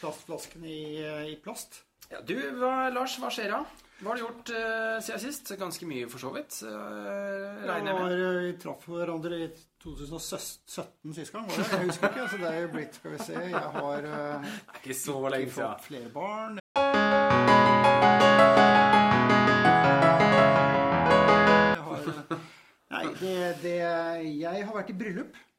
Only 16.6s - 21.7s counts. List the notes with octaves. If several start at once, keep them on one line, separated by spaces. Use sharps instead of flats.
C#4 G#5
G#3
C#4
B2
G#3 B5
G#3 B5
C#4 G#5
G#3 F#5
G#3 C#5
C#4 E5
G#3 F#5
C#4 G#5
G#3 G#5
B2
G#3
G#3
E3 F#5
C#3
E3 E5
G#3
C#5
C#3 E5
C#3
C#3
E2
B4
G#3 C#5
G#3 G#4
G#3 B4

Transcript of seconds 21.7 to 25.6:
Jeg har eh, Nei, det, det Jeg har vært i bryllup.